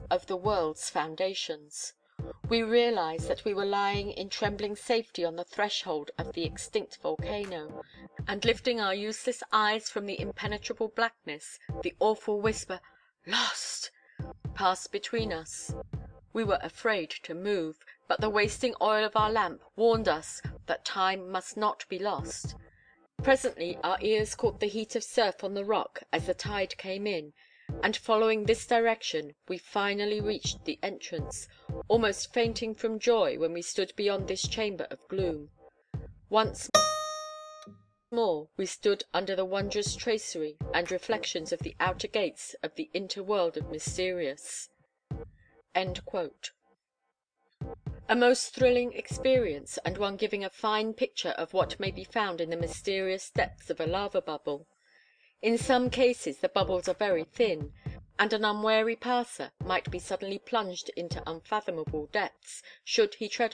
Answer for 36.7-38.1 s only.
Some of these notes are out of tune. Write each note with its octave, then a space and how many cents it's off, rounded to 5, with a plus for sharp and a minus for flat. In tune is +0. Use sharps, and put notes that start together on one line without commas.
D#5 -10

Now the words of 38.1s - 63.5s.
more we stood under the wondrous tracery and reflections of the outer gates of the inter world of Mysterious. A most thrilling experience, and one giving a fine picture of what may be found in the mysterious depths of a lava bubble. In some cases the bubbles are very thin, and an unwary passer might be suddenly plunged into unfathomable depths, should he tread